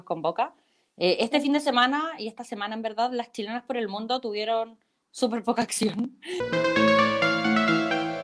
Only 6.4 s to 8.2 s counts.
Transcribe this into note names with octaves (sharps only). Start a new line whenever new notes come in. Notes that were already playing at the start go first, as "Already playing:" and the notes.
Already playing: A#1 B4
E3 C5
C5
A2 C#5
C#5
A2 D5
E3 F5
A2 F#5
E5
E3 F5
E3 G5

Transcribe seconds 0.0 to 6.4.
convoca. Eh, este fin de semana y esta semana, en verdad, las chilenas por el mundo tuvieron súper poca acción,